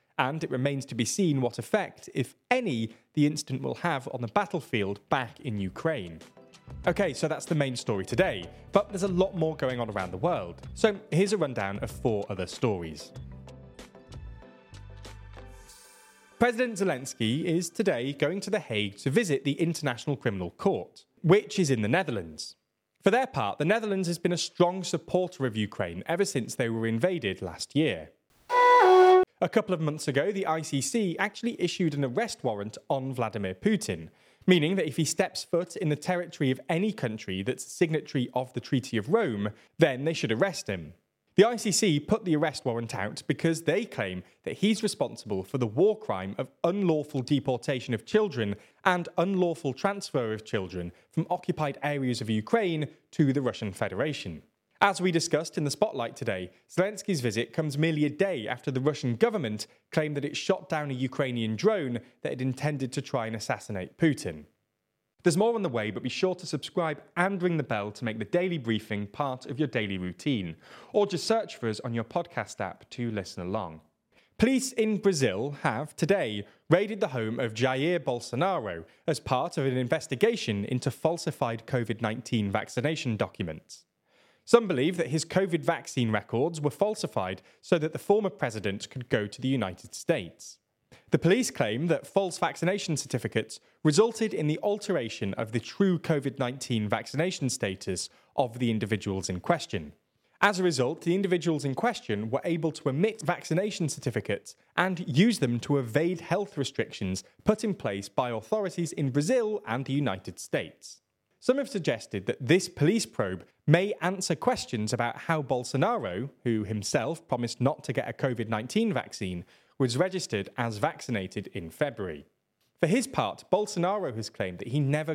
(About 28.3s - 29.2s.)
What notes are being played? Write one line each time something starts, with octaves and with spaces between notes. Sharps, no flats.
B4
F#4